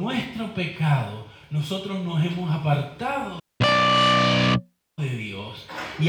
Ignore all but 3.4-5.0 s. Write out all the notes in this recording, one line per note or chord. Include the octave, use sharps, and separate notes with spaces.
B1 D5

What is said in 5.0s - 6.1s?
de Dios. Y